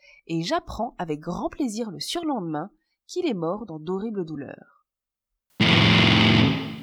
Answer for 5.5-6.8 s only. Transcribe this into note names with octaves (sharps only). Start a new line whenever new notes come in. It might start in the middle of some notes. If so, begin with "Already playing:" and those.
F2 A2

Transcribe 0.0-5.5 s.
et j'apprends avec grand plaisir le surlendemain qu'il est mort dans d'horribles douleurs.